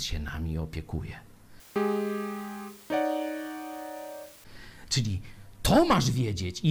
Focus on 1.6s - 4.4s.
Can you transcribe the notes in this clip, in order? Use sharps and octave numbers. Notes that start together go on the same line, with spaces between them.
G#3 G4 G#4
D#4 C#5 D5 F#5